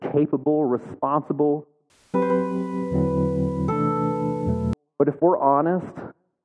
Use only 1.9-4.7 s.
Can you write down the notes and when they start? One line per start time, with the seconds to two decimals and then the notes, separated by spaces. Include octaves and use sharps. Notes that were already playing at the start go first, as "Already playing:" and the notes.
2.14 F#3 C4 G4 B4
2.22 C5
2.30 B4
2.91 E2 D3 F#3 C4 E4
3.68 C3 E3 A3 D4 A4
4.45 E2 B2 F#3 A3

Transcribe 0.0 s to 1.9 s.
capable, responsible.